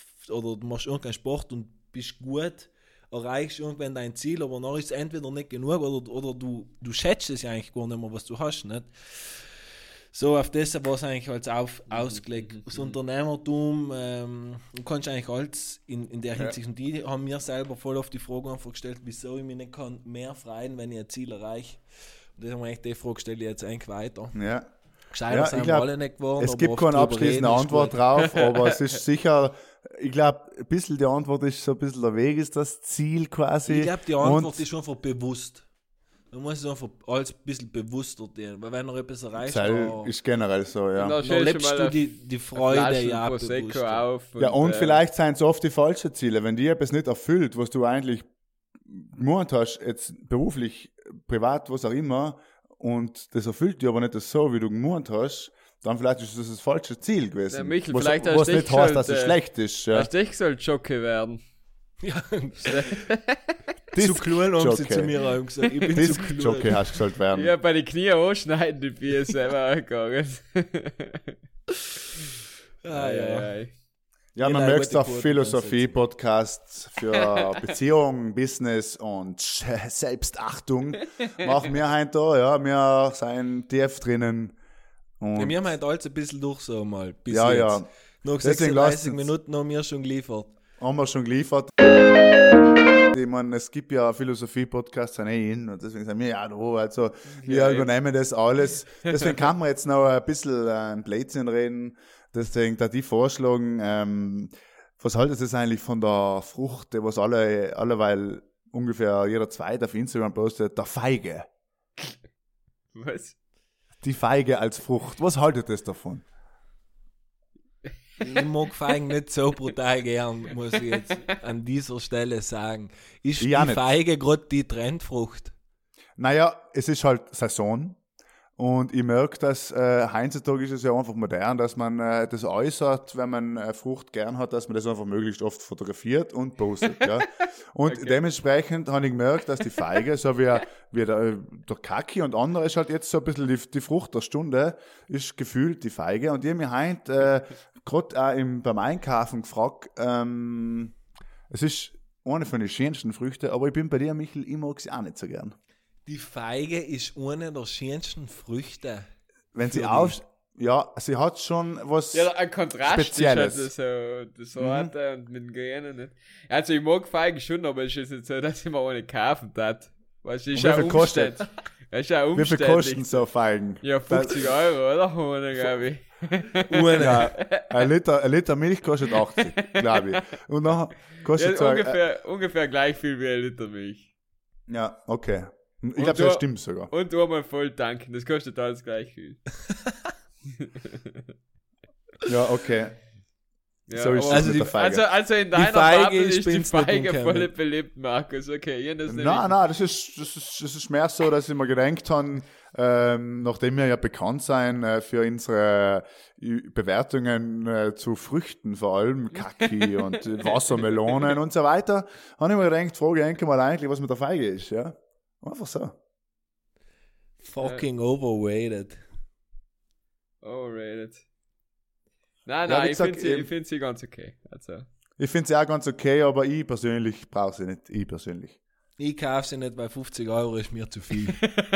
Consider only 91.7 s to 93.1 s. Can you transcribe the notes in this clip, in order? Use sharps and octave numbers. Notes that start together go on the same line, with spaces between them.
G#3 C4 D#4 G#4 C#5
C5
D#5
C#5
A#3 D#4 A#4
A#4
C5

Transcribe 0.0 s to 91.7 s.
oder du machst irgendeinen Sport und bist gut, erreichst irgendwann dein Ziel, aber dann ist es entweder nicht genug oder, oder du, du schätzt es ja eigentlich gar nicht mehr, was du hast, nicht? So, auf das war es eigentlich als auf, ausgelegt. Das Unternehmertum, ähm, du kannst eigentlich alles in, in der Hinsicht, und die haben mir selber voll auf die Frage einfach gestellt, wieso ich mich nicht kann mehr freuen, wenn ich ein Ziel erreiche. Und das haben wir eigentlich die Frage stelle ich jetzt eigentlich weiter. Ja. Gescheiter Ja, sind glaub, alle nicht geworden. Es gibt keine abschließende Antwort drauf, aber es ist sicher, ich glaube, ein bisschen die Antwort ist so ein bisschen der Weg ist das Ziel quasi. Ich glaube, die Antwort Und ist einfach bewusst. Man muss es einfach alles ein bisschen bewusster tun, weil wenn er etwas erreicht, dann, ist generell so, ja. Und da dann stellst lebst du die, die Freude ja bewusster. auf. Ja, und äh, vielleicht sind es oft die falschen Ziele. Wenn dir etwas nicht erfüllt, was du eigentlich gemeint hast, jetzt beruflich, privat, was auch immer, und das erfüllt dir aber nicht so, wie du gemeint hast, dann vielleicht ist das das falsche Ziel gewesen. Ja, Michel, was vielleicht hast was du nicht dich heißt, dass es äh, schlecht ist. Ja. Hast du echt soll Jockey werden? Ja, zu klein haben sie zu mir auch gesagt. Ich bin zu Disc klein. Jockey hast du gesagt werden. Ja, bei den Knien anschneiden, die Bier selber gegangen. Ah, ja. Ja, man Genau, merkt auf Quoten Philosophie-Podcasts für Beziehung, Business und Selbstachtung. Machen wir heute da, ja, wir sind tief drinnen. Und Ja, wir haben halt alles ein bisschen durch so mal. Bis Ja, jetzt. ja. Noch Deswegen 36 lasst uns- Minuten haben wir schon geliefert. Haben wir schon geliefert.